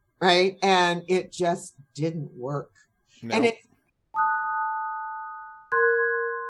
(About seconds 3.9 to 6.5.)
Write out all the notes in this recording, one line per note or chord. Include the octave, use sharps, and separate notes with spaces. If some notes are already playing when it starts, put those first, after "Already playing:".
A5 D#6 F#6
A#4 C6 F#6 G#6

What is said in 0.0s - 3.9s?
right, and it just didn't work. No. And it